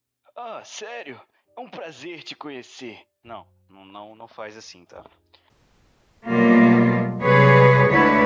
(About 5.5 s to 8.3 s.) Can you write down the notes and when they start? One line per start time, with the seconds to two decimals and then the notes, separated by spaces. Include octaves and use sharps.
6.25 B2 F#3 G3 A3 A#3 F4
7.21 C3 F#3 G3 G#4 B4 C#5
7.89 D2 D3 G#3 E4 B4 C#5